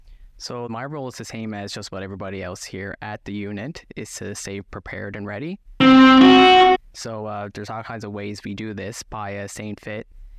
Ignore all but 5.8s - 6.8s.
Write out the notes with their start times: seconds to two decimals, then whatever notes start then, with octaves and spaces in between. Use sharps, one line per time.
5.81 C4
6.21 F#4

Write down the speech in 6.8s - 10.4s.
So uh, there's all kinds of ways we do this by uh, staying fit